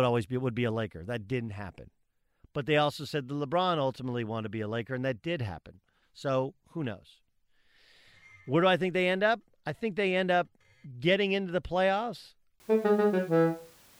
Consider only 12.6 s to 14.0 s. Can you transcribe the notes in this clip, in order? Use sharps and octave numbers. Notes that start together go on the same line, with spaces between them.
A3
G#3
G#3
F#3
E3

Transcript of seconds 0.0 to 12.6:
would always be would be a Laker. That didn't happen. But they also said the LeBron ultimately wanted to be a Laker, and that did happen. So who knows? Where do I think they end up? I think they end up getting into the playoffs